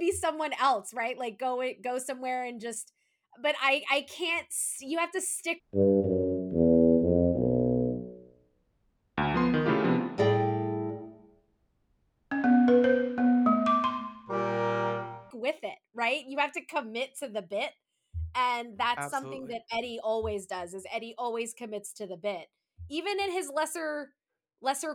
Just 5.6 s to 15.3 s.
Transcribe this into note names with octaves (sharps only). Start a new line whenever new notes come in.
G2
F#2
E2
F2
B1
D2
F3 B3 C6
D#3
C#3 A3 E4 F4 G4
C3 F3 B3 D4
A2 G3 G#4 D5 G5
C#4
B3
B4
C5
B3
A3
D6
C6
A#2 G3 A#4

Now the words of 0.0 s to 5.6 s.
be someone else, right? Like go go somewhere and just but I I can't you have to stick